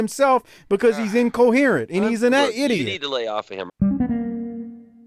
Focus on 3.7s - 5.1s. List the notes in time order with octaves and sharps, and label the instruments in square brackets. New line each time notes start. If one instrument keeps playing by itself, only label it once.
[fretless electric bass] G3
C#4
B3
A#3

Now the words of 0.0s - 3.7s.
himself because he's ah. incoherent and he's an Look, idiot. You need to lay off of him.